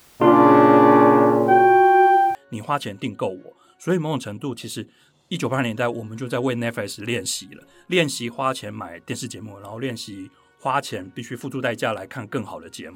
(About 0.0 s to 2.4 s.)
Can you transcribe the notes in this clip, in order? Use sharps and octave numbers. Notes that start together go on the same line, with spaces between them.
A#2 C#3 D4 F4
F#4 G5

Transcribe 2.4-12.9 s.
你花钱订购我。所以某种程度，其实。一九八零年代，我们就在为 Netflix 练习了，练习花钱买电视节目，然后练习花钱必须付出代价来看更好的节目。